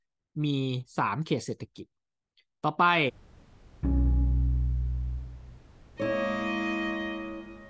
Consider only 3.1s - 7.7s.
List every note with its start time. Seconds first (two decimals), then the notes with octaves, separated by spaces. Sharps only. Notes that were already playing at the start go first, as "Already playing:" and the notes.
3.83 B1 C#4
5.99 G#3 A#3 E4 C#5 D#5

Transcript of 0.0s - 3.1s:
มี 3 เขตเศรษฐกิจ ต่อไป